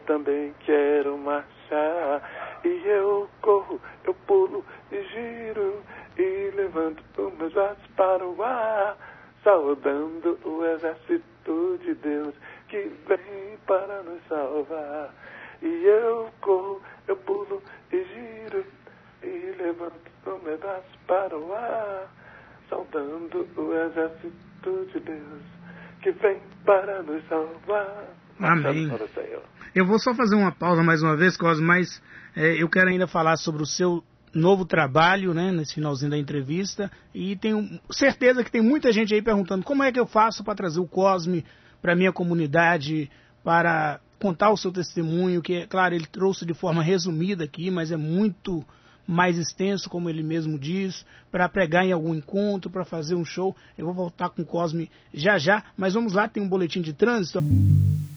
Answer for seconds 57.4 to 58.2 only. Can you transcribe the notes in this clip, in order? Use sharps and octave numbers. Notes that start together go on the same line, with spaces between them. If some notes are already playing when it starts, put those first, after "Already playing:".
Already playing: D3
G2 C4
D3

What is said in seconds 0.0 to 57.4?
também quero marchar. E eu corro, eu pulo e giro e levanto os meus braços para o ar, saudando o exército de Deus que vem para nos salvar. E eu corro, eu pulo e giro e levanto o meu braço para o ar, saudando o exército de Deus que vem para nos salvar. Amém. Eu vou só fazer uma pausa mais uma vez, Cosme, mas é, eu quero ainda falar sobre o seu novo trabalho, né, nesse finalzinho da entrevista, e tenho certeza que tem muita gente aí perguntando como é que eu faço para trazer o Cosme para a minha comunidade, para contar o seu testemunho, que, é claro, ele trouxe de forma resumida aqui, mas é muito mais extenso, como ele mesmo diz, para pregar em algum encontro, para fazer um show. Eu vou voltar com o Cosme já já, mas vamos lá, tem um boletim de trânsito